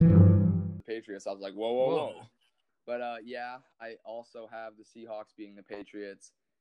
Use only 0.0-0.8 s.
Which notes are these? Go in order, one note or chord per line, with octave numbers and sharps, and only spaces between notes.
G2 E3 F3